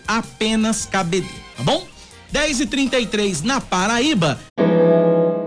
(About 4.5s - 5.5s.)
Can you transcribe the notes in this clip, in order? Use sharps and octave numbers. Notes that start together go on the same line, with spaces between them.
E3 F3 G#3 C#4 D#4 B4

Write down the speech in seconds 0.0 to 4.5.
Apenas Cabedelo, tá bom? 10 e 33 na Paraíba.